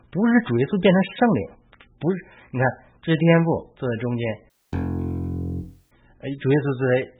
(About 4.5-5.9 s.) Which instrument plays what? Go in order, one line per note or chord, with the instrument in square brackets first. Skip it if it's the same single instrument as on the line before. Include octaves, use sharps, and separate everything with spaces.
[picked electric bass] F1